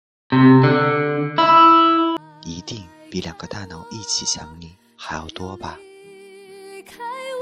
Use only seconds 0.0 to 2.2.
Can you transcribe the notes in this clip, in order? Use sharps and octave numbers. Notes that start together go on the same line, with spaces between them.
C3
D3
E4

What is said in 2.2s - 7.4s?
一定。比两个大脑一起想你还要多吧。